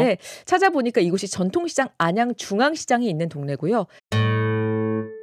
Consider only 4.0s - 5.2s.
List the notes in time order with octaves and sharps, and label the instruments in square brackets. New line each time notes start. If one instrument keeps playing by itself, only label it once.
[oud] A2